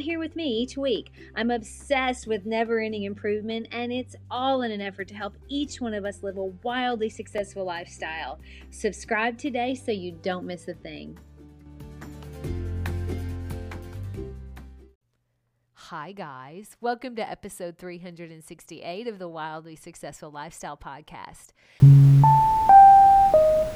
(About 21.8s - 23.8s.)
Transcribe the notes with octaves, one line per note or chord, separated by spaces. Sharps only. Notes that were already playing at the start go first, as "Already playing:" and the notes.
C#3
A5
G5
D#5